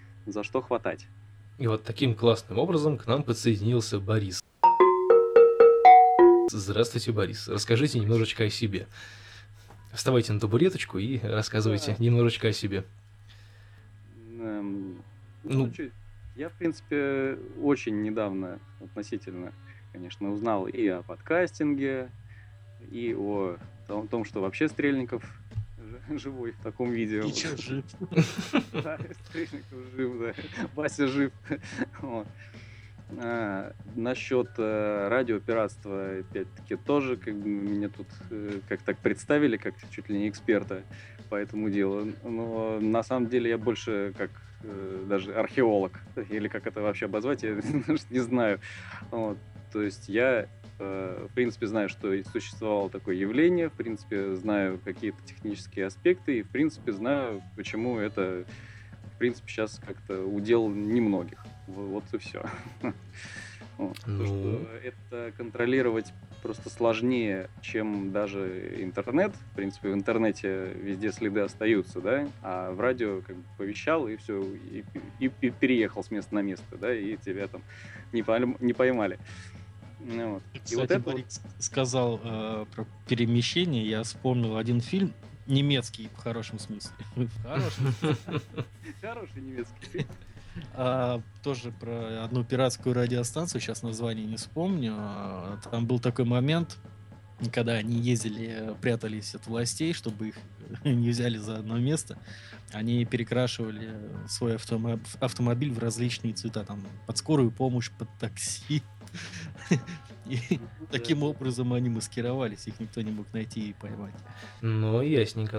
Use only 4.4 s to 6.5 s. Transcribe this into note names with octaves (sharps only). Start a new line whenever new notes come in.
A#5
F#4
A#4
A#4
A#4
F#5
F4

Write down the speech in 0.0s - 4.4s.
за что хватать. И вот таким классным образом к нам подсоединился Борис.